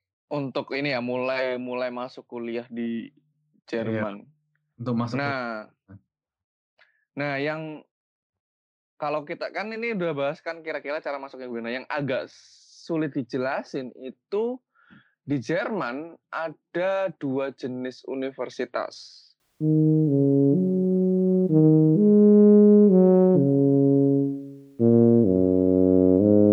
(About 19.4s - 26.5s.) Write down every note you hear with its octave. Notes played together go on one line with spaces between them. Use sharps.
D#3
C#3
F#3
D#3
G#3
F#3
C#3
A#2
F#2
G#2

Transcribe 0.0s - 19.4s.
Untuk ini ya mulai mulai masuk kuliah di Jerman. untuk masuk ke- Nah, nah yang kalau kita kan ini udah bahas kan kira-kira cara masuknya gimana. Yang agak sulit dijelasin itu di Jerman ada dua jenis universitas.